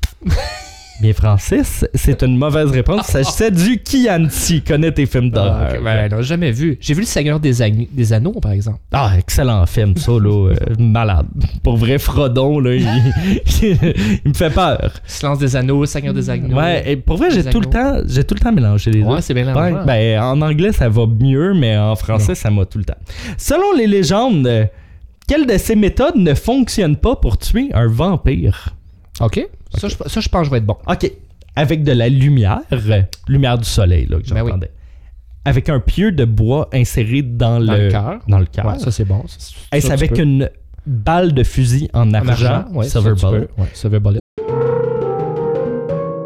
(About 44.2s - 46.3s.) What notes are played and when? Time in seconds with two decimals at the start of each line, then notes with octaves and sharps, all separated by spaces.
44.38 A4
44.48 C3 A#4
44.61 B4
44.66 A#4
44.72 E3
44.84 A4
44.96 A3 G4
45.19 D#3 G#4
45.36 A#4
45.43 G3
45.55 C5
45.66 B3
45.89 E3 C#5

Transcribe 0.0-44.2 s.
Bien, Francis, c'est une mauvaise réponse. Il s'agissait du Chianti. Connais tes films d'horreur. Ah. Ben, non, jamais vu. J'ai vu Le Seigneur des, Agn- des Anneaux, par exemple. Ah, excellent film, ça, là. euh, malade. Pour vrai, Frodon, là, il, il me fait peur. Silence des Anneaux, Seigneur des Agneaux. Ouais, et pour vrai, j'ai tout le temps, j'ai tout le temps mélangé les deux. Ouais, c'est bien l'argent. ben, en anglais, ça va mieux, mais en français, ça m'a tout le temps. Selon les légendes, euh, quelle de ces méthodes ne fonctionne pas pour tuer un vampire? OK. Ça, je, ça, je pense que je vais être bon. OK. Avec de la lumière, lumière du soleil, là, que Ben oui. j'entendais. Avec un pieu de bois inséré dans, Dans le, cœur. Dans le cœur. Ouais, ça, c'est bon. Est-ce Ça, avec une balle de fusil en En argent, ouais, silver bullet, peux. Ouais, silver bullet.